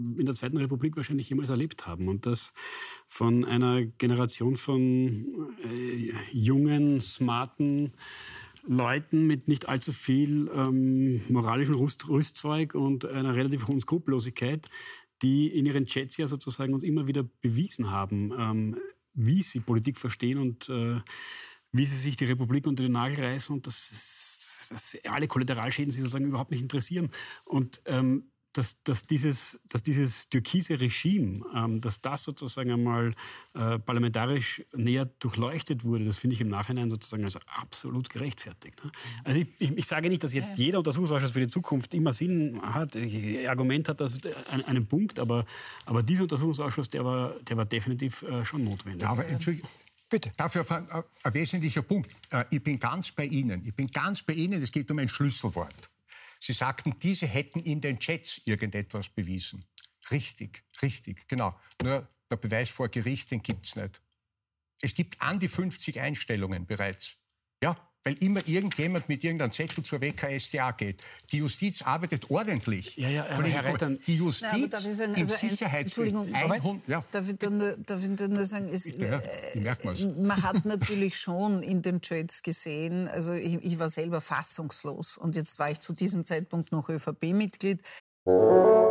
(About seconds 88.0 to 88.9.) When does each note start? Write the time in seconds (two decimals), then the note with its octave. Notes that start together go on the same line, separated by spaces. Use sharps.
88.27 F#2
88.39 A2
88.51 F#3
88.64 A3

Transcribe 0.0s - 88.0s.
in der Zweiten Republik wahrscheinlich jemals erlebt haben. Und das von einer Generation von äh, jungen, smarten Leuten mit nicht allzu viel ähm, moralischem Rüst Rüstzeug und einer relativ hohen Skrupellosigkeit, die in ihren Chats ja sozusagen uns immer wieder bewiesen haben, ähm, wie sie Politik verstehen und äh, wie sie sich die Republik unter den Nagel reißen und dass, dass alle Kollateralschäden sie sozusagen überhaupt nicht interessieren. Und ähm, dass, dass, dieses, dass dieses türkise Regime, ähm, dass das sozusagen einmal äh, parlamentarisch näher durchleuchtet wurde, das finde ich im Nachhinein sozusagen als absolut gerechtfertigt. Ne? Also ich, ich, ich, sage nicht, dass jetzt jeder Untersuchungsausschuss für die Zukunft immer Sinn hat. Argument hat das einen, einen Punkt, aber, aber dieser Untersuchungsausschuss, der war, der war definitiv äh, schon notwendig. Ja, aber Entschuldigung. Bitte. Dafür ein, wesentlicher Punkt. Äh, ich bin ganz bei Ihnen. Ich bin ganz bei Ihnen. Es geht um ein Schlüsselwort. Sie sagten, diese hätten in den Chats irgendetwas bewiesen. Richtig, richtig, genau. Nur der Beweis vor Gericht, den gibt's nicht. Es gibt an die 50 Einstellungen bereits. Ja, weil immer irgendjemand mit irgendeinem Zettel zur WKStA geht. Die Justiz arbeitet ordentlich. Ja, ja, aber Herr Reitern, die Justiz ja, ein, also im Sicherheitsrecht. Entschuldigung, ja. darf, ich nur, darf ich nur sagen, es, ja, äh, man hat natürlich schon in den Chats gesehen, also ich, ich, war selber fassungslos und jetzt war ich zu diesem Zeitpunkt noch ÖVP-Mitglied